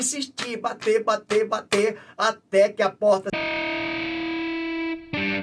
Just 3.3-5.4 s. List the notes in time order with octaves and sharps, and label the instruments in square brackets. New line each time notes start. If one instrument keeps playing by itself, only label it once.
[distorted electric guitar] E4 D#5
G3 D4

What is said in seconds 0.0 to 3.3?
insistir, bater, bater, bater, até que a porta